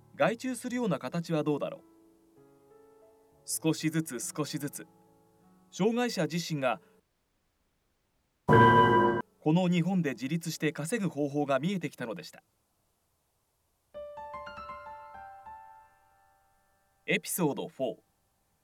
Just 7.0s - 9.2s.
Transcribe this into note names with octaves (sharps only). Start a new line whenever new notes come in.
G#1 A#2 B5 G6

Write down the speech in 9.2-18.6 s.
この日本で自立して稼ぐ方法が見えてきたのでした。エピソード4